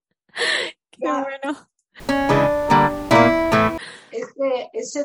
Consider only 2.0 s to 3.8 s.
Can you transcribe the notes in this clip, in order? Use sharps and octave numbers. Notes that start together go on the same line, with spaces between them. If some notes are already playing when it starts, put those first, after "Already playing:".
C#4
C#3 E3 G#3 D4
D3 G3 A#3
A#2 G3 A#3 E4
A2 E3 A3